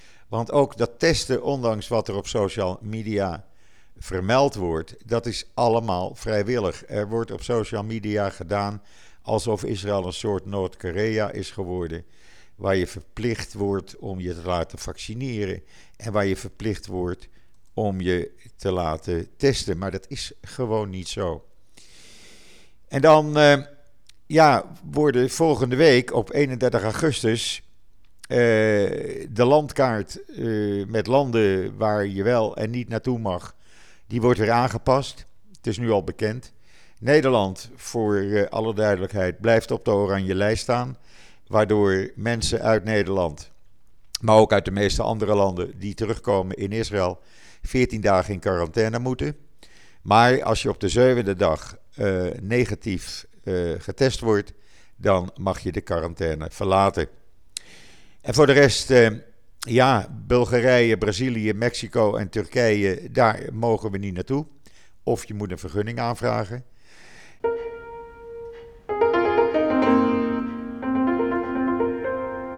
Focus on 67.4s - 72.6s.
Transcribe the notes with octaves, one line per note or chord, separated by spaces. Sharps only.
A#4
G#4
A#4
F4
G#4
A#4
D#4
C4
C4
A#3
C4
C4
F4
A#4
F4
C4
C4
F4
A#4
C5